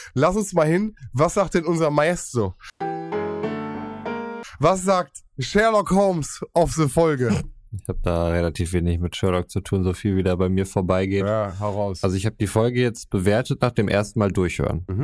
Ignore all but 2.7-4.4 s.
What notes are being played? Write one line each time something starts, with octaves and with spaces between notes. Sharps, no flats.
E3 G4
F#2 G#3 G#4
D3 A3 A4
G1
G#3 A#3 A#4